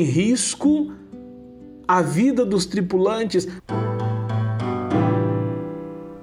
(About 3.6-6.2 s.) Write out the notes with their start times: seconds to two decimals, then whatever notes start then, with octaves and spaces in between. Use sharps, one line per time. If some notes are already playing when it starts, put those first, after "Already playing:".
3.69 A2 G3 B3 E4 A4
3.99 A2
4.29 A2
4.60 G2 B2
4.90 A2 C3 E3 G3 D4 F4